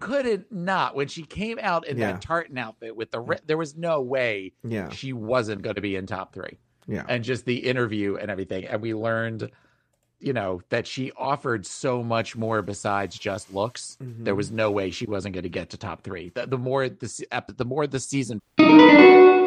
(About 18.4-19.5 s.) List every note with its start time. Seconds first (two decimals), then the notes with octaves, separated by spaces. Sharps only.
18.59 D#4
18.69 A#4
18.79 B4
18.89 D4
18.99 F#4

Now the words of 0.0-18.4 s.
couldn't not when she came out in Yeah. that tartan outfit with the. Re- there was no way. Yeah. she wasn't going to be in top three. Yeah. and just the interview and everything, and we learned, you know, that she offered so much more besides just looks. Mm-hmm. There was no way she wasn't going to get to top three. The, the more the the more the season